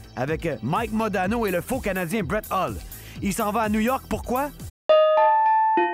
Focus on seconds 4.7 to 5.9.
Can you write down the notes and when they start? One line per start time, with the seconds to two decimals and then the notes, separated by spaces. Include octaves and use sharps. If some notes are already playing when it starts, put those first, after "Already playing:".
4.89 D#5
5.17 A5
5.46 A5
5.77 F4